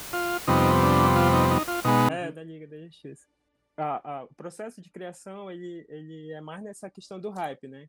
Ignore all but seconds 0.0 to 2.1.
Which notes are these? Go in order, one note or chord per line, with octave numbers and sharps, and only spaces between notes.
F4
F2 C3 G3 B3 D#4
D4
F4
D#4
D#4
F4
B2 G#3 B3 D#4